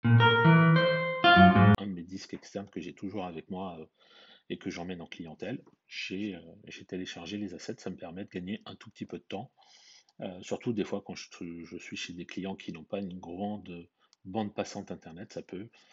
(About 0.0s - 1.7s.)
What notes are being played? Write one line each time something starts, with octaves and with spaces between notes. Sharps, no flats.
A#2
A#4
E3
C5
F4
F#2
G#2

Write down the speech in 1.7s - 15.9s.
de mes disques externes que j'ai toujours avec moi euh, et que j'emmène en clientèle, j'ai téléchargé les assets. Ça me permet de gagner un tout petit peu de temps. Surtout des fois quand je, suis chez des clients qui n'ont pas une grande bande passante Internet, ça peut